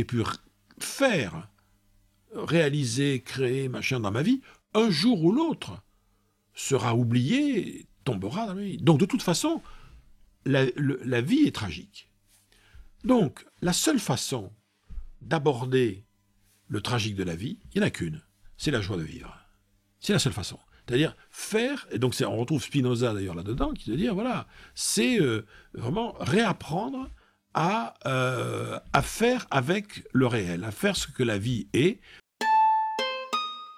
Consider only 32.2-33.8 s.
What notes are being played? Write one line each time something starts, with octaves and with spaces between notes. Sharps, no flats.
A5
C5
D#6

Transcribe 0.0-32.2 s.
pu faire, réaliser, créer, machin dans ma vie, un jour ou l'autre, sera oublié, tombera dans la vie. Donc de toute façon, la vie est tragique. Donc, la seule façon d'aborder le tragique de la vie, il n'y en a qu'une, c'est la joie de vivre. C'est la seule façon. C'est-à-dire faire, et donc on retrouve Spinoza d'ailleurs là-dedans, qui veut dire, voilà, c'est euh, vraiment réapprendre à, euh, à faire avec le réel, à faire ce que la vie est,